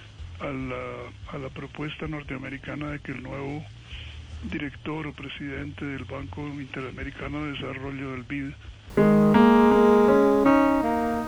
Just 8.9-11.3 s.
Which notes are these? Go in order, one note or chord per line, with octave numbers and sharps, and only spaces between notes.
D#3 G#3
G#3 A#3
A#3
C#4
C#4 D#4
A#3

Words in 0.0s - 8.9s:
a la, a la propuesta norteamericana de que el nuevo director o presidente del Banco Interamericano de Desarrollo del BID